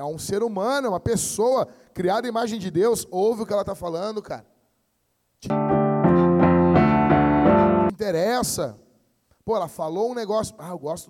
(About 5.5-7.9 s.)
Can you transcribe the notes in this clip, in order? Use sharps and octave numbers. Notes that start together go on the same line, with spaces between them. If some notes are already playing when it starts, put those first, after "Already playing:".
Already playing: D3 A3 D4 G4
D3 A3 D4 G4
F2 F3 C4
F2 F3 C4
D2 D3 A3
D2 D3 A3
G2 F3 A3 D4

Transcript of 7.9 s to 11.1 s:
interessa. Pô, ela falou um negócio. Ah, eu gosto